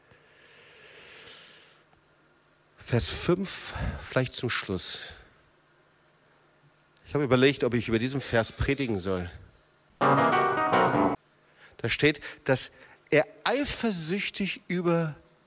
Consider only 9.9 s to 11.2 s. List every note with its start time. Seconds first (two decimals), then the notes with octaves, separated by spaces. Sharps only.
10.01 C#3 G3 A#3 C4
10.17 E3 A#3 D#5
10.32 F#4 G4 F#5
10.57 D#4
10.72 B1 C4 F#4 A#4 B4 F#5
10.93 D2 G2